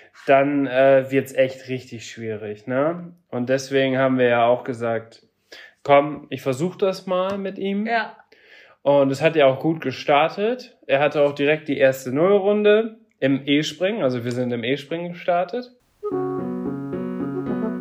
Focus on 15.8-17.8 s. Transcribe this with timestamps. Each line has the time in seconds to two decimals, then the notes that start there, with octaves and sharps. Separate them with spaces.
16.03 G#4
16.11 C#3 F#4
16.38 F#3 B3
16.65 C#3
16.93 F#3 B3
17.20 C#3 G#4
17.34 F#4
17.46 F#3 G#3 B3
17.60 A3